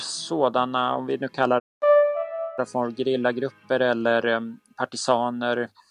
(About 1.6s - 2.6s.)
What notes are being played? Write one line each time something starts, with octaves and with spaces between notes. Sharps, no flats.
D5
E5